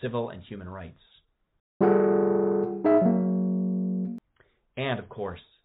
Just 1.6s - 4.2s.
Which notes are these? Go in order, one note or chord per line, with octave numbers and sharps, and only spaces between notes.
G3 F4 G#4 A4 F#5
D#4 G#4 E5
F#3 A#3